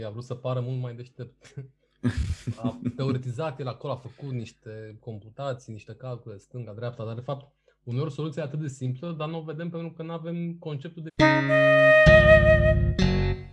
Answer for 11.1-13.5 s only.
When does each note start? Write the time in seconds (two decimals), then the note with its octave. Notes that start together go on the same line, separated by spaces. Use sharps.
11.19 C#3 D#4
11.48 D#5
12.06 G#1 C#2 F3
12.99 F#1 F#3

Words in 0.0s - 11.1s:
A vrut să pară mult mai deștept. A teoretizat el acolo, a făcut niște computații, niște calcule stânga-dreapta, dar de fapt uneori soluția e atât de simplă, dar nu o vedem pentru că nu avem conceptul de